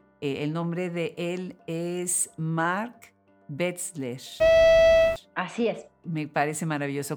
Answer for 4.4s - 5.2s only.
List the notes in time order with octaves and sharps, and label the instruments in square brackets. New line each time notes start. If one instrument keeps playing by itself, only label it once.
[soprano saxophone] E5